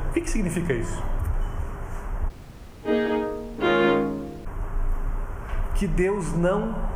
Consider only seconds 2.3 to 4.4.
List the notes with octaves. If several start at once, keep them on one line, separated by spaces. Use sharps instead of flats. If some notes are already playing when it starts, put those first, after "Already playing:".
A#3 D#4 G#4
D#3 G#3 C#4 F4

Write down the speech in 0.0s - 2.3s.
O que, que significa isso?